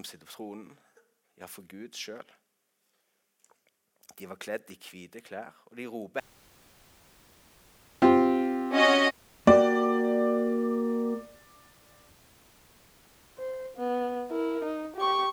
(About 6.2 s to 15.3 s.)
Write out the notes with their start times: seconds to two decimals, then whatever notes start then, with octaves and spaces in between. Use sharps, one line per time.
8.02 C4 F4 G4
8.75 C#4 F#4 D#5
9.47 A#3 F#4 G4 D5
13.38 C5
13.77 B3
14.31 E4 A#4
14.64 D#4
14.96 G4 C#6